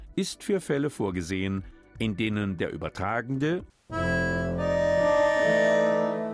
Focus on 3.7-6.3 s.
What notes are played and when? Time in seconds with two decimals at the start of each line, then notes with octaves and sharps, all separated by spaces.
3.92 F1 F2 E4
4.58 D#4 D5
4.99 D4
5.40 E3 A3